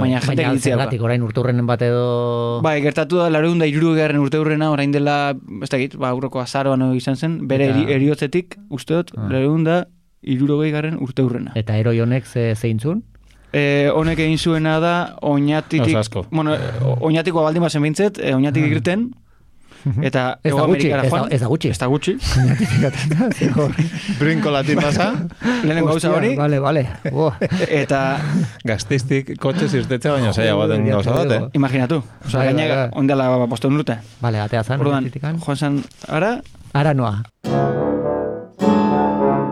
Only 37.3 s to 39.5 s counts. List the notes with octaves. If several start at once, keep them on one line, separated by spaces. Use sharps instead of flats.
C#2 A2 C#3 F#3 B3
D2 D3
D2 D3
F#2 A2 E3 F#3 G#3 D4 A4
D2 D3
C#2 C#3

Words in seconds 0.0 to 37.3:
Baina dauka. zergatik orain urturrenen bat edo... Bai, gertatu da, lareun da irurugarren urte hurrena, orain dela, ez dakit, ba, aurroko azaroan izan zen, bere Eta- eri, eriotzetik, uste dut, Ah. lareun da irurogei garren urte hurrena. Eta eroi honek ze, zeintzun? E, honek egin zuena da, oinatitik, asko. bueno, o- oinatiko baldin bazen bintzet, e, oinatik irten, eta Ez da gutxi, ez da- ez da gutxi. Ez da gutxi. Brinko latin pasa, Lehen gauza hori, Vale, vale. Bo. eta gaztiztik kotxez irtetzea, baina zaila baten Ui, gauza bat, eh? imaginatu. Osa, bai, gaina, ondela bosteun urte. Vale, atea zan. Orduan, horretikan. joan zan, ara, Ara noa.